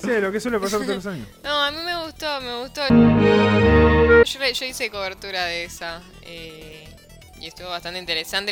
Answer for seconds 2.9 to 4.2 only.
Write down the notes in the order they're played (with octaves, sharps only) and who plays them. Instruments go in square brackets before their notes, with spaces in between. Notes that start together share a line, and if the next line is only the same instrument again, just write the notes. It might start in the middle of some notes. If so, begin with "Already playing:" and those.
Already playing: [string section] G#1 D#3 A#3
G#2 G#3 D#4 A#4 D#5
D#2 D#3 A#3
[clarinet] A#4